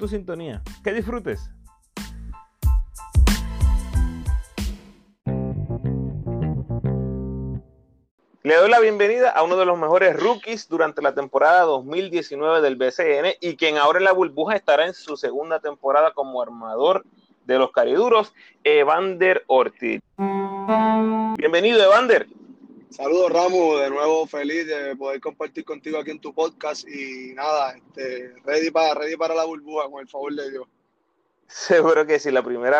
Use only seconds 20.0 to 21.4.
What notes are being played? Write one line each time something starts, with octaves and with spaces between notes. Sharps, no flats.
G3
A3